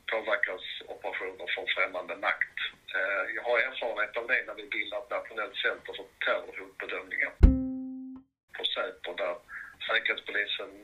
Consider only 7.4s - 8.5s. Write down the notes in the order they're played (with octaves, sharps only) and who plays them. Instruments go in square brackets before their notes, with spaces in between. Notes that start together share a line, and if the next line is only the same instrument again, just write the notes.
[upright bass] C4